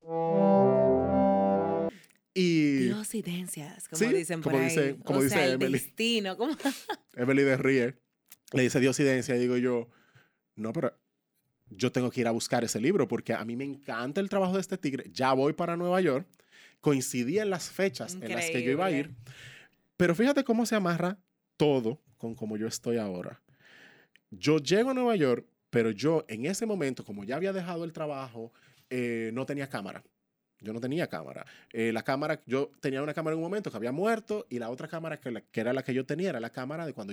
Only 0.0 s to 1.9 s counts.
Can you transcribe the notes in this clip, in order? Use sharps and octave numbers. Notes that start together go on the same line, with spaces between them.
E3
G3
C3
F2
G3
G2
E3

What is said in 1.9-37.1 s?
Y Diosidencias, como Sí, dicen por como ahí. dice- como o dice sea, el Emily. destino. Emily de Ríe le dice Diosidencia y digo yo, no, pero yo tengo que ir a buscar ese libro porque a mí me encanta el trabajo de este tigre. Ya voy para Nueva York. Coincidí en las fechas en las que yo iba a ir. Pero fíjate cómo se amarra todo con como yo estoy ahora. Yo llego a Nueva York, pero yo en ese momento, como ya había dejado el trabajo, eh, no tenía cámara. Yo no tenía cámara. Eh, la cámara, yo tenía una cámara en un momento que había muerto y la otra cámara que, la- que era la que yo tenía era la cámara de cuando